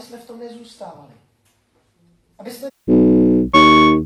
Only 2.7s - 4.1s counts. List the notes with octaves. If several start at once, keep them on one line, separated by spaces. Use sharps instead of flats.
B1
D#2 C#6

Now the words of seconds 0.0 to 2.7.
jsme v tom nezůstávali. Aby jsme